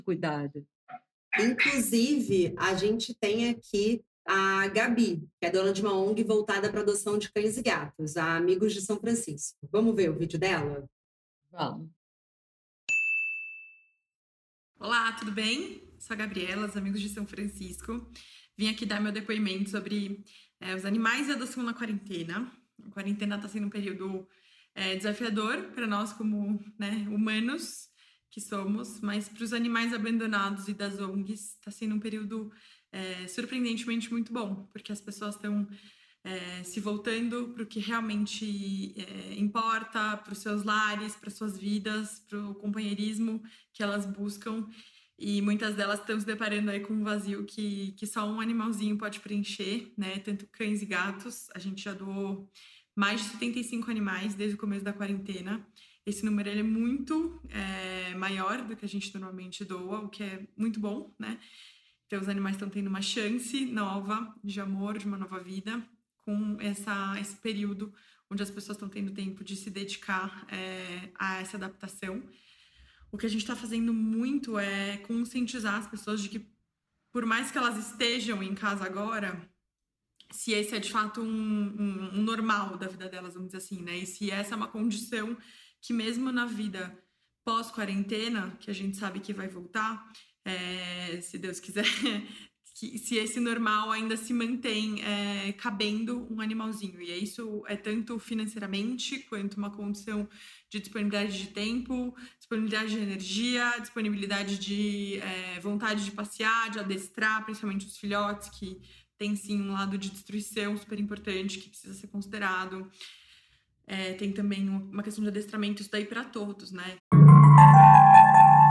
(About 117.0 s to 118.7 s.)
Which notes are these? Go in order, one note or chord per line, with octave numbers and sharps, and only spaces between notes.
D3 F3 G#3 C#6
C6
B5
A5
G5
G#5
A5
A5